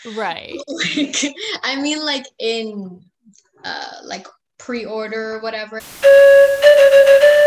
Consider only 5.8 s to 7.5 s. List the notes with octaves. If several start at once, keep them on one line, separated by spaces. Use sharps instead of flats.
C#5
D5
C#5
C#5
C#5
D5